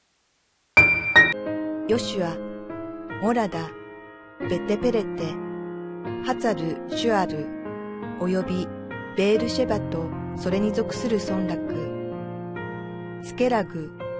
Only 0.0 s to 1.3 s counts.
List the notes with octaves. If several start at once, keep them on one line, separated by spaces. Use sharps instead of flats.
D7
A#6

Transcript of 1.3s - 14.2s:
ヨシュア、モラダ、ベテペレテ、ハツァル・シュアル、およびベールシェバとそれに属する村落、スケラグ、